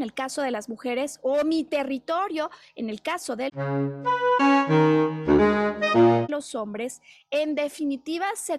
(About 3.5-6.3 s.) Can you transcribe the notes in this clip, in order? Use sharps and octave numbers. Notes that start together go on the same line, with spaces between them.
C#3
B4
C#4
D#3
D2
G#3
D#5
A#2